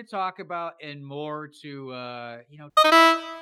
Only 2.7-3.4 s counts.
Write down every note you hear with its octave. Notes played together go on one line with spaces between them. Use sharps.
D#5
D#4
E4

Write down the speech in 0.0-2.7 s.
talk about and more to uh, you know